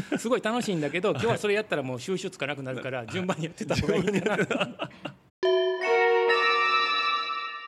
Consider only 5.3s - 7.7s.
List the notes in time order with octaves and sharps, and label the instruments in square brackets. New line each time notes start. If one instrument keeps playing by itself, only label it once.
[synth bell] F#4 E5
[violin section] F#4 A#4 [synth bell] A#6 C#7 E7
[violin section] D6 E6 [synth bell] A6 A#6 F7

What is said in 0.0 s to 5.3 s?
すごい楽しいんだけど今日はそれやったらもう収集つかなくなるから順番にやってた方がいいんだな